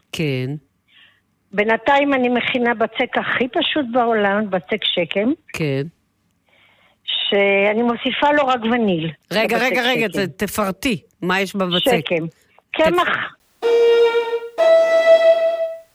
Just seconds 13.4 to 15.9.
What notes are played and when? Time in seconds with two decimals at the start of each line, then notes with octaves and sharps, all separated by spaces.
13.63 A#4
14.58 E5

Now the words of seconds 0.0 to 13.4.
כן, בינתיים אני מכינה בצק הכי פשוט בעולם, בצק שקם, כן. שאני מוסיפה לו רק וניל. רגע, רגע, רגע, שקם. ת- תפרטי. מה יש בבצק? שקם. קמח,